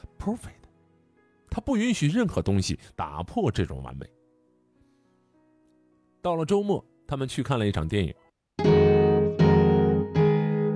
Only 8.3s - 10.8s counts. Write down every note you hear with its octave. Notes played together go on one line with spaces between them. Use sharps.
G#4
F2 D#3 G#3 D#4 F#4
F2 D#3 G#3 F#4 A#4
D#3 G#3 G#4 B4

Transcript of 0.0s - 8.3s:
，perfect。他不允许任何东西打破这种完美。到了周末，他们去看了一场电影，